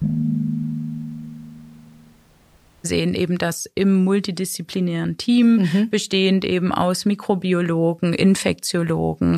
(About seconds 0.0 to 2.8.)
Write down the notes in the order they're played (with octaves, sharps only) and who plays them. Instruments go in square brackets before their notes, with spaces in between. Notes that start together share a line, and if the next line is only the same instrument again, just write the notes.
[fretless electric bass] D#3 G#3 A#3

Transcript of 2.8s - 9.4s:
sehen eben das im multidisziplinären Team, mhm. bestehend eben aus Mikrobiologen, Infektiologen,